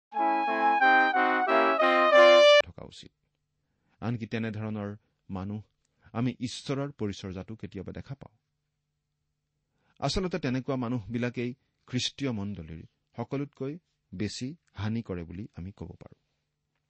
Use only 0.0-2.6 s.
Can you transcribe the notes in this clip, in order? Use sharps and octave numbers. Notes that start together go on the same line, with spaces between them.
A3 C#4 E4 G#5
A3 C4 E4
C4 D#4 G4 G5
C4 D#4 F#4 F#5
A#3 C#4 E4 G4 E5
C4 F4 D#5
C4 F4 D5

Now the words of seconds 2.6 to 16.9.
থকা উচিত। আনকি তেনেধৰণৰ মানুহ আমি ঈশ্বৰৰ পৰিচৰ্যাটো কেতিয়াবা দেখা পাওঁ। আচলতে তেনেকুৱা মানুহবিলাকেই খ্ৰীষ্টীয় মণ্ডলীৰ সকলোতকৈ বেছি হানি কৰে বুলি আমি ক'ব পাৰোঁ।